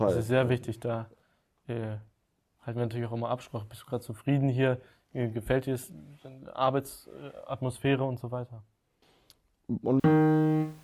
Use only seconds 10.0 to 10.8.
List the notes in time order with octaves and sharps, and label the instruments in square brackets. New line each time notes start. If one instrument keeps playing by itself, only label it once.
[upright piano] D#3